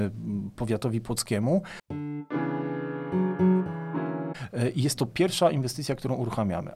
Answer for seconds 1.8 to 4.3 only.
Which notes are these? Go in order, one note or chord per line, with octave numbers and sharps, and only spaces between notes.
D3
C#3 E3 B3 D4
F#3
F#3
E3
D3 F#3 A#3 C#4 E4